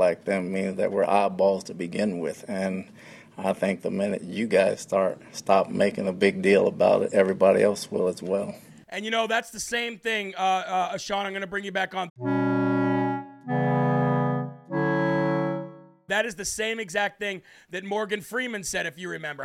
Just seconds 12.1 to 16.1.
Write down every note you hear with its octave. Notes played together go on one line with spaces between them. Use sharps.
B2 G3 C#4
C#3 E3 G3 B3
D3 F#3 C#4 E4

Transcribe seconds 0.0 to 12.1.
like them, means that we're oddballs to begin with. And I think the minute you guys start stop making a big deal about it, everybody else will as well. And you know, that's the same thing, uh, uh, Shawn. I'm going to bring you back on.